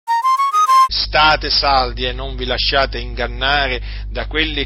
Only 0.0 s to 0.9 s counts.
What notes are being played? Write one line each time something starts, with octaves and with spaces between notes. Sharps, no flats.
A#5
C6
C#6
D#6
C6